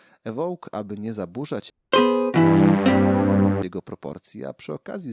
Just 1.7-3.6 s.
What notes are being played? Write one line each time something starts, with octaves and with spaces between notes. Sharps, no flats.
B3 G#4 C5
G2 B2 E3 E4
A#2 G3 C4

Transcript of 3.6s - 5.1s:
jego proporcji, a przy okazji